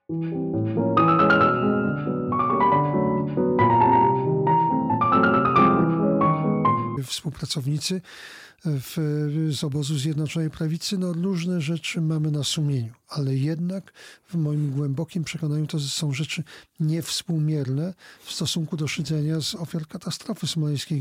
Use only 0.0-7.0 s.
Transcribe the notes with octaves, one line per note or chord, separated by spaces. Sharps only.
E3
G3 C4
A2
F3 A#3 C#4
E3 D#6
E6
G#3 C#4 E6
F6
B2 E6
G#3 C4
D3
F#3 B3
B2 C#6
D6
G3 A#3 C#4 C#6
B5
D3 B5
F#3 A3 C#4
D3
F#3 B3
A#2 B5
A#5
G3 C4 A5
A#5
C3
D#3 G3
E3 A#5
A3 C4
A#2 A5
D6
F#3 A3 C4 E6
F6
C3 E6
D#6
F3 G#3 C4 D6
E3
G#3 C#4
D#3 C#6
G#3 B3
A#2 C6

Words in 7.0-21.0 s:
współpracownicy w, z obozu Zjednoczonej Prawicy, no różne rzeczy mamy na sumieniu, ale jednak w moim głębokim przekonaniu to są rzeczy niewspółmierne w stosunku do szydzenia z ofiar katastrofy smoleńskiej,